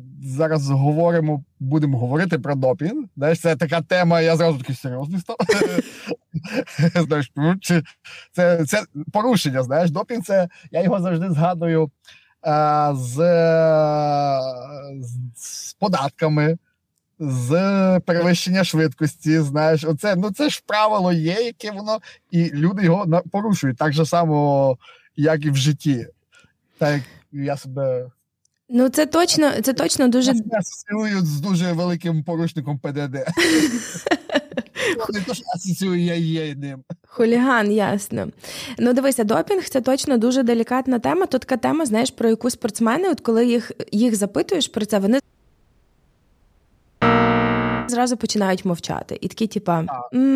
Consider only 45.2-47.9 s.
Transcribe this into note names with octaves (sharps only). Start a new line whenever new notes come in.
B1 A#3 E6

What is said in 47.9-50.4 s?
зразу починають мовчати. І такі, типа,